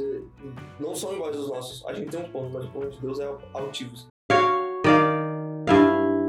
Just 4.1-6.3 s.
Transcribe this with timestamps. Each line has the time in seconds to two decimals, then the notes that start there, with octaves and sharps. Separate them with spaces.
4.30 F#4 C#5 F5
4.84 D#3 D5 F5
5.67 G2 E4 F5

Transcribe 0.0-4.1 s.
é, Não são iguais aos nossos. A gente tem uns planos, mas os planos de Deus é altivos.